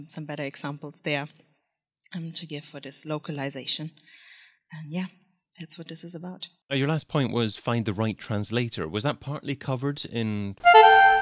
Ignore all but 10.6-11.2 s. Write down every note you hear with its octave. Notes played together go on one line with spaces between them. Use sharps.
F5
A4
G5